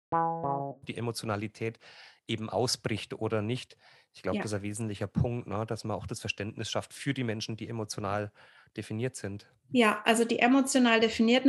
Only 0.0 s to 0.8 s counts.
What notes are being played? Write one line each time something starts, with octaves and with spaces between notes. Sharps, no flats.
E3
C#3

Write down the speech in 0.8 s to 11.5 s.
die Emotionalität eben ausbricht oder nicht. Ich glaube, ja. das ist ein wesentlicher Punkt, ne, dass man auch das Verständnis schafft für die Menschen, die emotional definiert sind. Ja, also die emotional definierten,